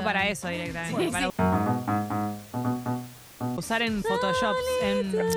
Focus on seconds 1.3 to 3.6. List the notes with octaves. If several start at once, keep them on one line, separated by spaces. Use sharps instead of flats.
F#2
G#2
B2
G#2
G#2
B2
B2
B2
B2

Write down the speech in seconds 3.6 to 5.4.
usar en Photoshop, en